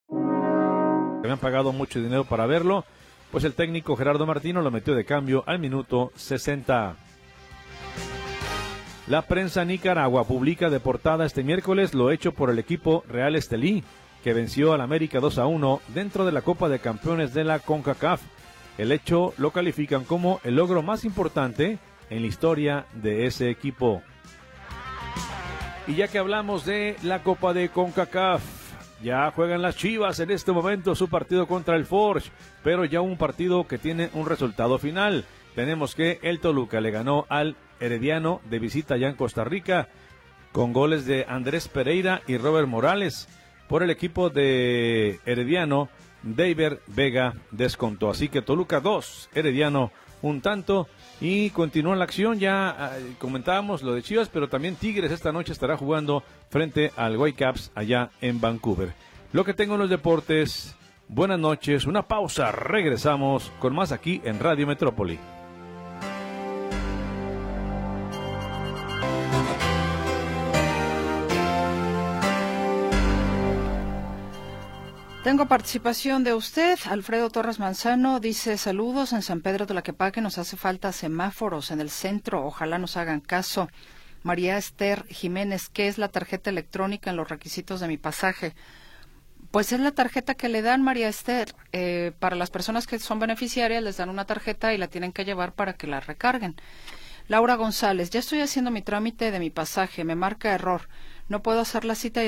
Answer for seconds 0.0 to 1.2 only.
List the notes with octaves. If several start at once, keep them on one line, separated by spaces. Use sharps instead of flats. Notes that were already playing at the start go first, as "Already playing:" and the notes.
C#3 F#3 C4 D#4